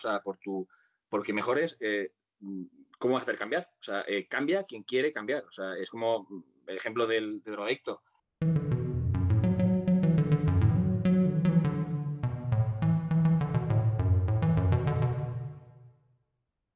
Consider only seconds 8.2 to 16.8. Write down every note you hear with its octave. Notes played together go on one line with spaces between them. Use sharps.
E3
D3
B2
E2
F#2
F#2
A2
F#3
F#3
F#3
E3
D3
D3
F#2
A2
E3
F#3
F#3
D3
E3
F#3
E3
D3
B2
A2
E3
E3
E3
D3
B2
A2
F#2
A2
E3
F#2
B2
D3
B2